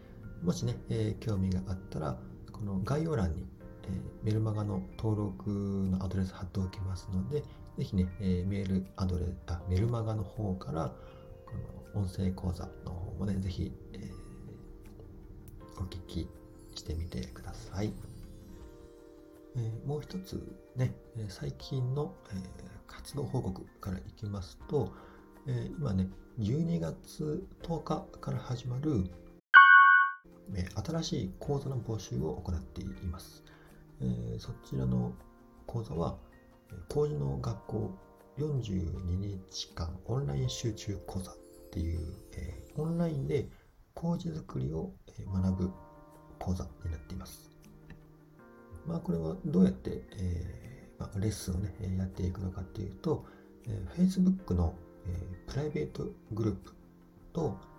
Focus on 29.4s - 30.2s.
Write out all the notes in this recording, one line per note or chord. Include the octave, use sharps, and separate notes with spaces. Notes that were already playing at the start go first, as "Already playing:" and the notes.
C#6 F#6 G6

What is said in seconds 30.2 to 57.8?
え新しい講座の募集を行っています。え、そちらの講座は、工事の学校 42日間オンライン集中講座っ ていう、え、オンラインで工事作りを学ぶ講座になっています。まあこれはどうやって、えーまあ、レッスンをね、やっていくのかっていうと、えー、Facebook の、えー、プライベートグループと、